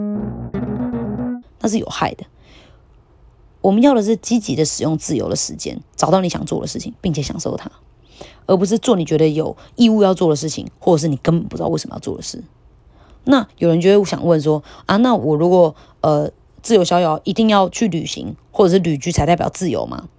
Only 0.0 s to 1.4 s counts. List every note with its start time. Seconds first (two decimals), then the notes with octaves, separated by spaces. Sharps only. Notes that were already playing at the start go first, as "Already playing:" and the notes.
Already playing: G#3
0.15 B1 A#2
0.54 C#2 G3
0.57 B2 A#3
0.67 G#3
0.79 B3
0.92 C#2 B2 A#3
1.05 G#3
1.18 B3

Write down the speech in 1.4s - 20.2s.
那是有害的。我们要的是积极的使用自由的时间，找到你想做的事情，并且享受它，而不是做你觉得有义务要做的事情，或者是你根本不知道为什么要做的事。那有人就会想问说啊，那我如果呃自由逍遥，一定要去旅行或者是旅居才代表自由吗？